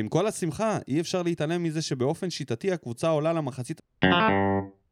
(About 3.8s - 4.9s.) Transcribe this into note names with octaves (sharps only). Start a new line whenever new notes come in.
F#2
F3
A3
G2